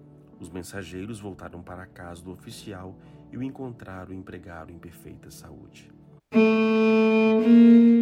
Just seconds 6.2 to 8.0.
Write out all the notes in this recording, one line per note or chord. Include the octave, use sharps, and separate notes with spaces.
A3
A#3